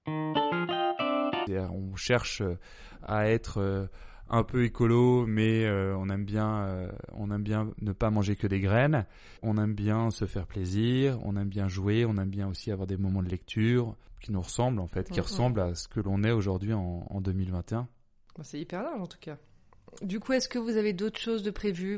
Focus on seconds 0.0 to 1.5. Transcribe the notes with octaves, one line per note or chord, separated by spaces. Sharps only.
D#3
D4 A4 A5
F3 G#4 F6
F4 D#5 G5
C4 D4 D5 E5
D#4 F4 F#4 D5 A5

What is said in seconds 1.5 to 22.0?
Et on cherche euh, à être euh, un peu écolo, mais euh, on aime bien, euh, on aime bien ne pas manger que des graines. On aime bien se faire plaisir, on aime bien jouer, on aime bien aussi avoir des moments de lecture qui nous ressemblent en fait, qui Mhm. ressemblent à ce que l'on est aujourd'hui en, en 2021. Bon, c'est hyper large, en tout cas. Du coup, est-ce que vous avez d'autres choses de prévues?